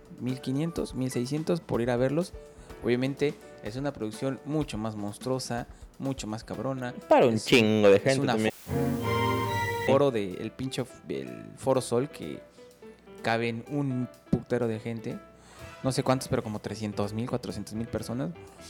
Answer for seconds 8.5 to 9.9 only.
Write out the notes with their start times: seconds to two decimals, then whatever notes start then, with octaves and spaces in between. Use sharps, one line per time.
8.68 F2 C#3 A#3
9.03 F2 A2 G3 A#4 C6
9.47 G1 A#4 B6